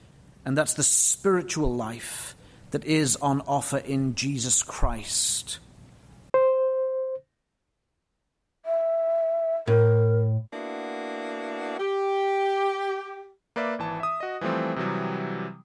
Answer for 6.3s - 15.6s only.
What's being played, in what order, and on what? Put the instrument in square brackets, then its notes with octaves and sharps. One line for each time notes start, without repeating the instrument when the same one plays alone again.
[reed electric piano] C5
[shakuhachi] E5
[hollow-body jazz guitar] A2 [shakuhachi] A#4
[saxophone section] A#3 B3 D4 E4 F#4
G4
[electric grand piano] A#3 B4 D5 E5
G#1 E3 A5
E5 D#6
F#4 D#5
E3 F3 G3 A3 C4
C3 E3 F#3 G3